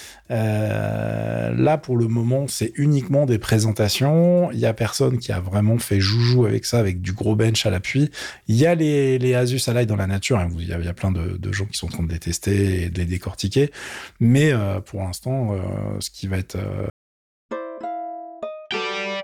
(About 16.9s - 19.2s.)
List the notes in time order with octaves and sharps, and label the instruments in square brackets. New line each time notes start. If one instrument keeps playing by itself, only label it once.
[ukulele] E4 C5 D5
E4 F5
D#5
[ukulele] F#4 A4 B4 [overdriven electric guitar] D5 G5